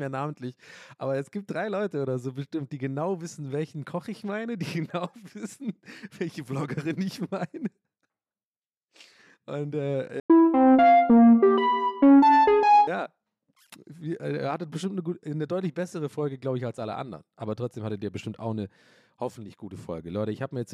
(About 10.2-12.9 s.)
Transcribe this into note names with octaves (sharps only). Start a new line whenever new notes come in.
E4
C4
F5
A#3
G4
B5
C#4
A5
G#4
G#5